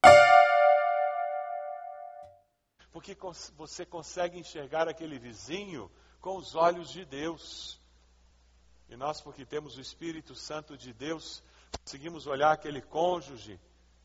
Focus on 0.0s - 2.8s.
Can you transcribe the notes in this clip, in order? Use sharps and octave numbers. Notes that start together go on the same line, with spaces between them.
D5 F5 F#5